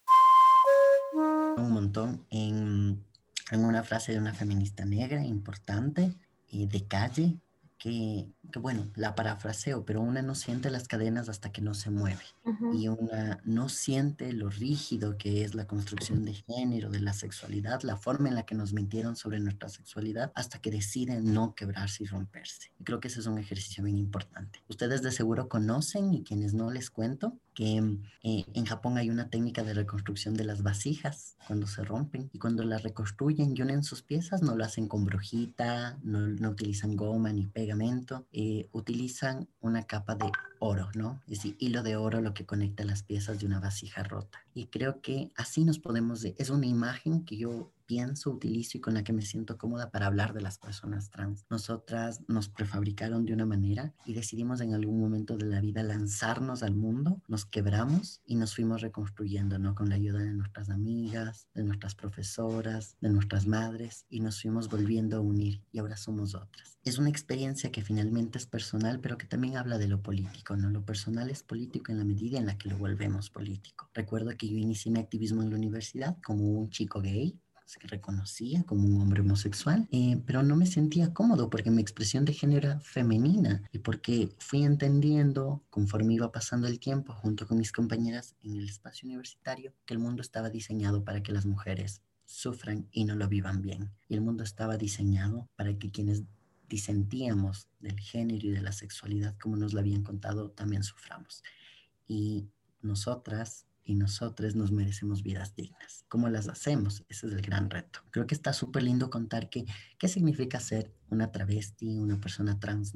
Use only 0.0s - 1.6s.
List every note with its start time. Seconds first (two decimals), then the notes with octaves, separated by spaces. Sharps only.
0.09 C6
0.66 C#5
1.13 D#4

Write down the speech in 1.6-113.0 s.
un montón en, en una frase de una feminista negra importante y de calle que, bueno, la parafraseo, pero una no siente las cadenas hasta que no se mueve y una no siente lo rígido que es la construcción de género, de la sexualidad, la forma en la que nos mintieron sobre nuestra sexualidad hasta que deciden no quebrarse y romperse. Y creo que ese es un ejercicio bien importante. Ustedes de seguro conocen y quienes no les cuento que eh, en Japón hay una técnica de reconstrucción de las vasijas cuando se rompen y cuando las reconstruyen y unen sus piezas no lo hacen con brujita, no, no utilizan goma ni pegamento, eh, utilizan una capa de oro, ¿no? Es decir, hilo de oro lo que conecta las piezas de una vasija rota. Y creo que así nos podemos, es una imagen que yo pienso, utilizo y con la que me siento cómoda para hablar de las personas trans. Nosotras nos prefabricaron de una manera y decidimos en algún momento de la vida lanzarnos al mundo, nos quebramos y nos fuimos reconstruyendo, ¿no? Con la ayuda de nuestras amigas, de nuestras profesoras, de nuestras madres y nos fuimos volviendo a unir y ahora somos otras. Es una experiencia que finalmente es personal, pero que también habla de lo político, ¿no? Lo personal es político en la medida en la que lo volvemos político. Recuerdo que yo inicié mi activismo en la universidad como un chico gay se reconocía como un hombre homosexual, eh, pero no me sentía cómodo porque mi expresión de género era femenina y porque fui entendiendo conforme iba pasando el tiempo junto con mis compañeras en el espacio universitario que el mundo estaba diseñado para que las mujeres sufran y no lo vivan bien. Y el mundo estaba diseñado para que quienes disentíamos del género y de la sexualidad como nos lo habían contado también suframos. Y nosotras y nosotros nos merecemos vidas dignas. ¿Cómo las hacemos? Ese es el gran reto. Creo que está súper lindo contar que, qué significa ser una travesti, una persona trans